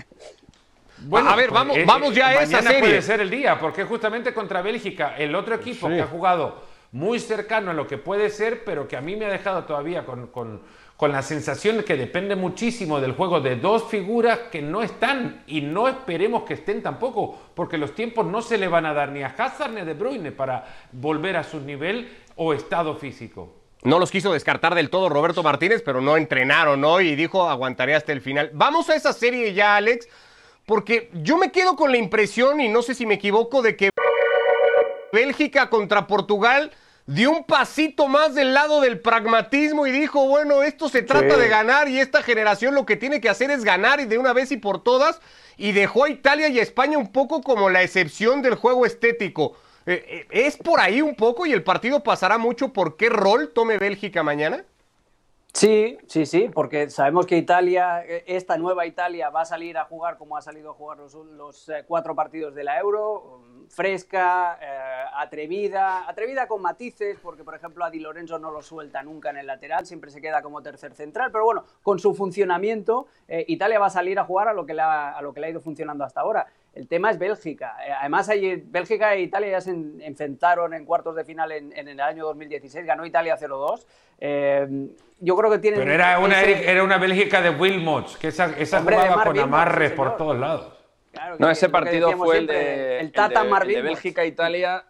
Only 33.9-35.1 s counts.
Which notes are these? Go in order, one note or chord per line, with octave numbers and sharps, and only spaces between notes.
A#4 B4 C#5 D5 F#5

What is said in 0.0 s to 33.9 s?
Bueno, a ver, vamos, pues, vamos ya a esa serie. puede ser el día, porque justamente contra Bélgica, el otro equipo que ha jugado muy cercano a lo que puede ser, pero que a mí me ha dejado todavía con, con la sensación que depende muchísimo del juego de dos figuras que no están y no esperemos que estén tampoco, porque los tiempos no se le van a dar ni a Hazard ni a De Bruyne para volver a su nivel o estado físico. No los quiso descartar del todo Roberto Martínez, pero no entrenaron hoy y dijo aguantaré hasta el final. Vamos a esa serie ya, Alex, porque yo me quedo con la impresión, y no sé si me equivoco, de que